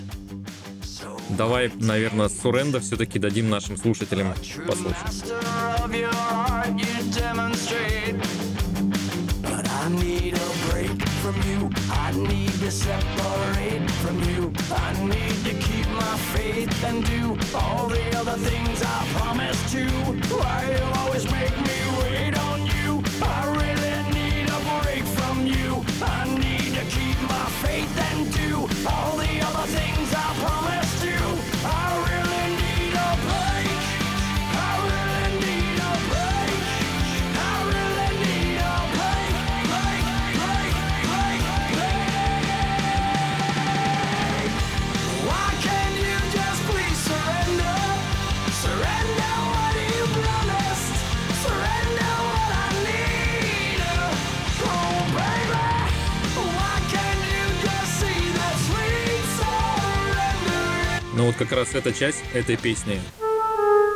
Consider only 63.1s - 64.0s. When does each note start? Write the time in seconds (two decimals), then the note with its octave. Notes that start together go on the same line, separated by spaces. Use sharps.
63.20 A4
63.39 A4
63.57 G#4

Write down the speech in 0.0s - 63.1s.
Давай, наверное, Суренда все-таки дадим нашим слушателям послушать. From you. I need to separate from you. I need to keep my faith and do all the other things I promised to. Why you always make me wait on you? I как раз эта часть этой песни.